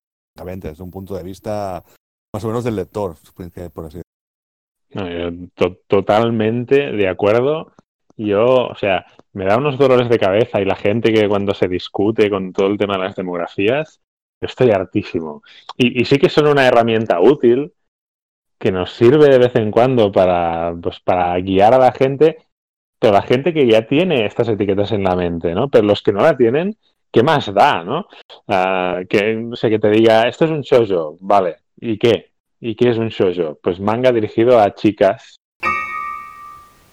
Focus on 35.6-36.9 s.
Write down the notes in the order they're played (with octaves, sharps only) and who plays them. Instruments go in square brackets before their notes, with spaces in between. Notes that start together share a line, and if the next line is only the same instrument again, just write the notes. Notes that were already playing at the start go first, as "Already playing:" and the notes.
[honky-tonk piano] D6 D#6 A#6 C#7 D7 E7